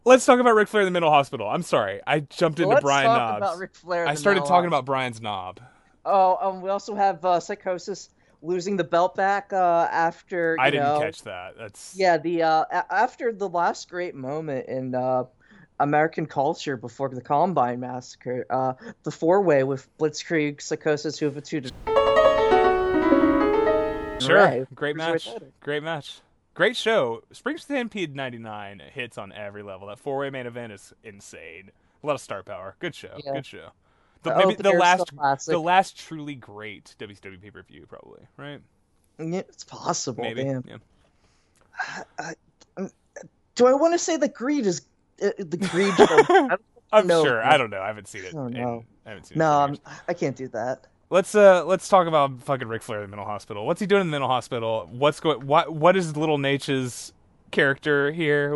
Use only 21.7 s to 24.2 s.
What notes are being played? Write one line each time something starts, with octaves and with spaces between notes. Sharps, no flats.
A4
C#5
C#5
D#5
C#5
A4
F#4
F#4
D#4
E4
C#4
D#4
E4
G#4
A4
D#5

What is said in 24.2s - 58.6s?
sure. Rey. Great right match. Great match. Great show. Spring Stampede '99 hits on every level. That four-way main event is insane. A lot of star power. Good show. Yeah. Good show. The, oh, The maybe the last, the the last truly great WCW pay per view, probably right? Mm, yeah, it's possible. Maybe. man. Yeah. Um, do I want to say that Greed is uh, uh the Greed? I'm know. sure. I don't know. I haven't seen it. Oh, in- no. I haven't seen it. No, in I can't do that. Let's uh let's talk about fucking Ric Flair in the mental hospital. What's he doing in the mental hospital? What's going what what is Little Nate's character here?